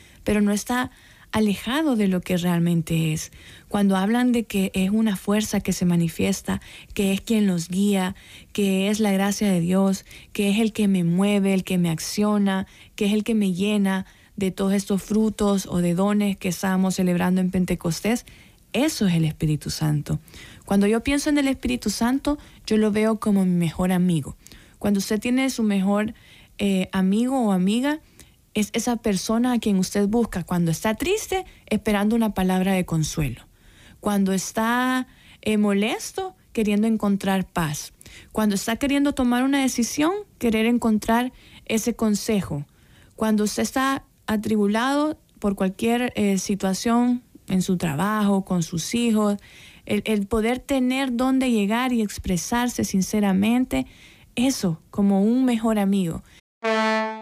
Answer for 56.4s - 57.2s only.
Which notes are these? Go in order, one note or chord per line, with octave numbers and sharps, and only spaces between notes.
A3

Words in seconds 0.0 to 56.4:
pero no está alejado de lo que realmente es. Cuando hablan de que es una fuerza que se manifiesta, que es quien los guía, que es la gracia de Dios, que es el que me mueve, el que me acciona, que es el que me llena de todos estos frutos o de dones que estamos celebrando en Pentecostés, eso es el Espíritu Santo. Cuando yo pienso en el Espíritu Santo, yo lo veo como mi mejor amigo. Cuando usted tiene su mejor eh, amigo o amiga, es esa persona a quien usted busca cuando está triste, esperando una palabra de consuelo. Cuando está eh, molesto, queriendo encontrar paz. Cuando está queriendo tomar una decisión, querer encontrar ese consejo. Cuando usted está atribulado por cualquier eh, situación en su trabajo, con sus hijos, el, poder tener dónde llegar y expresarse sinceramente, eso como un mejor amigo.